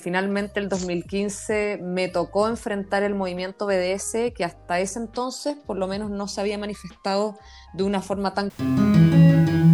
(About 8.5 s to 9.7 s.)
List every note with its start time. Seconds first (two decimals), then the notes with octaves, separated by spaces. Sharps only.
8.59 C3
8.77 G#3
8.94 E3
9.12 C#4
9.29 E3
9.47 E3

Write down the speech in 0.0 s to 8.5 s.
finalmente el 2015 me tocó enfrentar el movimiento BDS, que hasta ese entonces por lo menos no se había manifestado de una forma tan